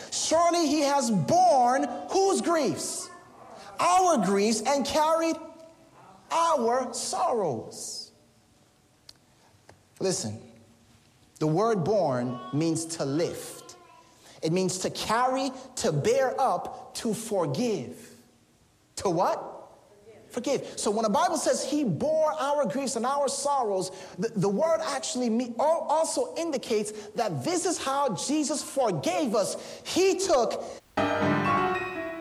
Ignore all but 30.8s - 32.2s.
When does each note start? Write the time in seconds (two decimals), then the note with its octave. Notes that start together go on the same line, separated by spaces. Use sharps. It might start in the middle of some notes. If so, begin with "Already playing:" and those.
30.97 G2 D4 A#4 D#5 E5
31.21 G#2 D3 F3 G3
31.45 A#1 F4 C#6 E7
31.57 F#4
31.75 A#6 D#7
31.95 E4